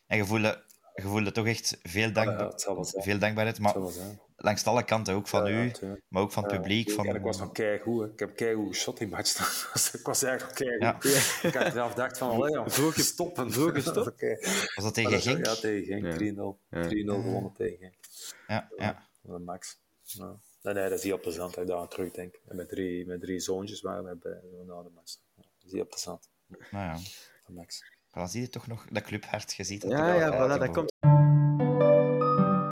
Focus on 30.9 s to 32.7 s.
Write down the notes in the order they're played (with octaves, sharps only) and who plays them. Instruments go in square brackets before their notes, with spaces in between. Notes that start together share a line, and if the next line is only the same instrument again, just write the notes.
[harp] D3
B3
D5
D#6
G3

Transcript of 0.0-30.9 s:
En je voelde, je voelde toch echt veel, dank, Ja, veel dankbaarheid, maar langs alle kanten, ook van u, maar ook van het Ja, publiek. Van, ik was nog keigoed. hè. Ik heb keigoed geschot die match. ik was eigenlijk nog Ja. keigoed. Ik had eraf dacht van, allee, Vroeg stoppen. vroeg gestopt? Oké. was dat tegen Genk? Ja, tegen Genk. Ja. 3-0. Ja. 3-0 gewonnen tegen Genk. Ja, ja. De max. Ja. Nee, nee, dat is heel plezant dat ik daar aan terugdenk. En met drie, met drie zoontjes waren we bij na de match. Dat is heel plezant. Nou ja, De max. Dan zie je toch nog dat clubhart, je ziet het Ja, ja, voilà, dat komt